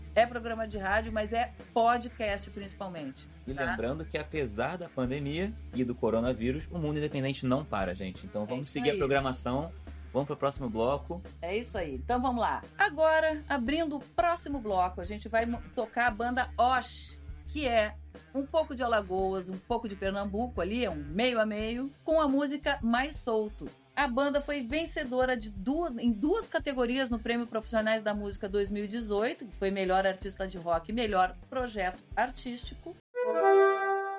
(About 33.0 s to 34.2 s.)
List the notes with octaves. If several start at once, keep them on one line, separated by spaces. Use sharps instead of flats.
B4
A3
E4
G4